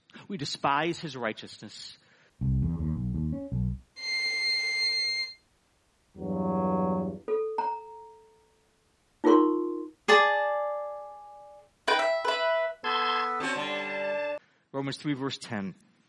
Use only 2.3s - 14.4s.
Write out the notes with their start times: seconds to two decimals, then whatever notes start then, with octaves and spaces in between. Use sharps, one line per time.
2.41 C2
2.62 E2
2.79 D#2
2.96 B1
3.15 D#2
3.32 C#4
3.52 B1
4.01 C7
6.17 E2 G2 F#3
7.28 A4
7.58 A#5
9.24 D#4 F4 G#4 A#4 C6 C#6
10.08 G#4 D5 A5
11.88 D#4 B4 G5
11.99 E5
12.25 B4 E5
12.84 B3 A4 B4 A5 C6 G#6
13.40 C4 C#4 F#4 A5
13.56 D3 G3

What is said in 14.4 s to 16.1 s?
Romans 3 verse 10.